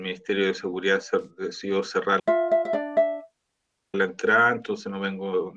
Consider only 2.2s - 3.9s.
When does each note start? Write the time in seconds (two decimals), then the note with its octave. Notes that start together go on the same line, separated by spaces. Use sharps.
2.27 F4 E5
2.51 E5
2.65 E5
2.73 D4 D5
2.97 E5